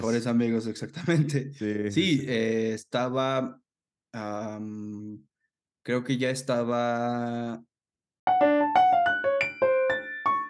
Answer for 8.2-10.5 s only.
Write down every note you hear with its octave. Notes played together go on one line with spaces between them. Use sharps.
F#5
D4
A5
F#5
F5
F#6
C#5
D7
C5
A6
C#6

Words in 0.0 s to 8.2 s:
mejores amigos, exactamente. Sí, eh, estaba, creo que ya estaba,